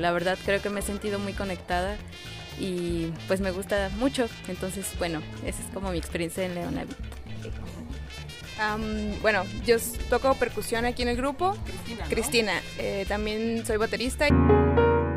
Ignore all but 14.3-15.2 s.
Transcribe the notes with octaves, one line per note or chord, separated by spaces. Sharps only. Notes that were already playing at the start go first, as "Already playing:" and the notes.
Already playing: E2 C#3 F#3 A#3
G#4
A#4